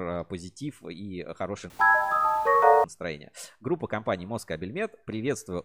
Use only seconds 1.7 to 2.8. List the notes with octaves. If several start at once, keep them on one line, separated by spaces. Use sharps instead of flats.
G5 A5 B5 E6 G#6
D#5
D#6 E6
A5
A#4 C#5 C#6 A#6
A4 D5 F5 F#5 A#5 F#6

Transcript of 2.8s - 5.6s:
настроение. Группа компаний Москабельмет приветствую